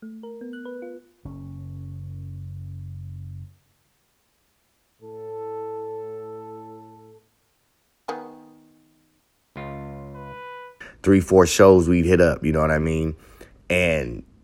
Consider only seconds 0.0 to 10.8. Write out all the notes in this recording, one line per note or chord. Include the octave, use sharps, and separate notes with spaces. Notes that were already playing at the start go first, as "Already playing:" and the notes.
A3
A#4
B3
F#6
B4
F4
F#1 C#4
A2 A4
D#3 B3 G#4
C#2 F4
B4